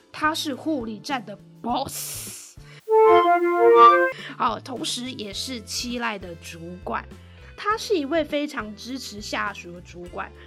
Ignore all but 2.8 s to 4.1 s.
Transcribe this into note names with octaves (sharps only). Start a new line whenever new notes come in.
A4
F4 C6
F4
F4
A#4
F4 D6
C5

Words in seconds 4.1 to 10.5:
好，同时也是七赖的主管。他是一位非常支持下属的主管。